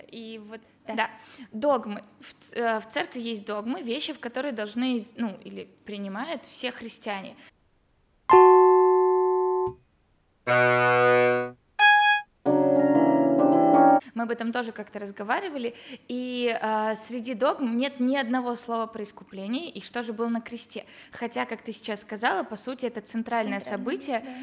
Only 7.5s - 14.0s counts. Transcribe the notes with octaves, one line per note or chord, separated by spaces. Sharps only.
F#4 A5 C6
B2
G#5
C#3 F#3 D4
C#4 A#5
E3 A#3
C4 D4 G4
E3
C#4 D#4 G4 C#5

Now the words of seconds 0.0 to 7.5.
И вот да. Да, догмы. В, э, в церкви есть догмы, вещи, в которые должны, ну, или принимают все христиане.